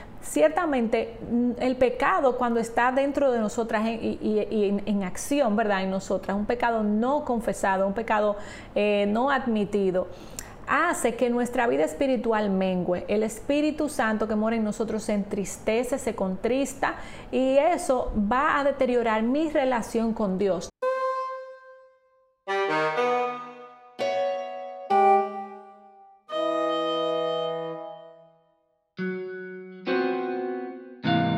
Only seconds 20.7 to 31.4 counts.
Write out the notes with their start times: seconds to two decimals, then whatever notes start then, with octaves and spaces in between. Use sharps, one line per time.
20.83 C5
22.48 G3
22.69 D#3
22.96 B3
23.99 B3 C#5 E5
24.90 G#3 G4
26.30 E3 D#5
28.99 F#3
29.87 B3 C4 F4 F#4 C5
31.04 G#2 C3 E3 A#3 F5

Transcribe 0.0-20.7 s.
ciertamente mm, el pecado cuando está dentro de nosotras y, en, acción, ¿verdad? En nosotras, un pecado no confesado, un pecado eh, no admitido hace que nuestra vida espiritual mengue. El Espíritu Santo que mora en nosotros se entristece, se contrista y eso va a deteriorar mi relación con Dios.